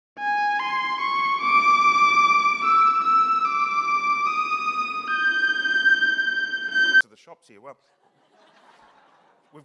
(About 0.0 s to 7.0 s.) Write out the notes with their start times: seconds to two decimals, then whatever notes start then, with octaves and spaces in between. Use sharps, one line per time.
0.19 G#5
0.59 C6
1.00 C#6
1.41 D6
2.63 E6
3.04 E6
3.45 D6
4.26 D#6
5.08 G6
6.71 G6